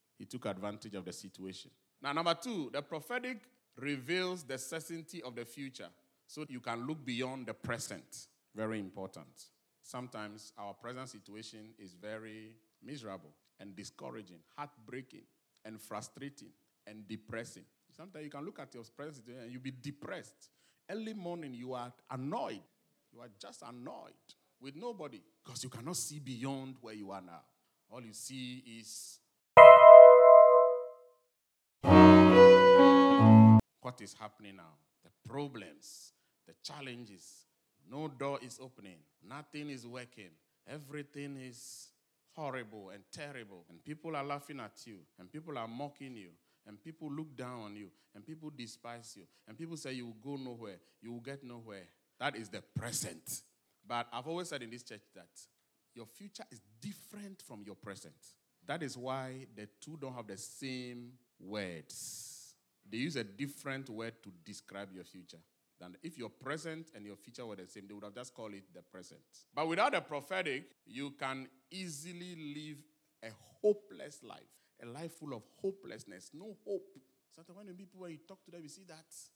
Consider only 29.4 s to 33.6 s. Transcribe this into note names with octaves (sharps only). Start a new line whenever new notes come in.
B4 D#5 E5 C6
F#2 C#4 D#4
B4
C#4
A2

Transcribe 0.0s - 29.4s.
He took advantage of the situation. Now, number two, the prophetic reveals the certainty of the future so you can look beyond the present. Very important. Sometimes our present situation is very miserable and discouraging, heartbreaking, and frustrating and depressing. Sometimes you can look at your present situation and you'll be depressed. Early morning, you are annoyed. You are just annoyed with nobody because you cannot see beyond where you are now. All you see is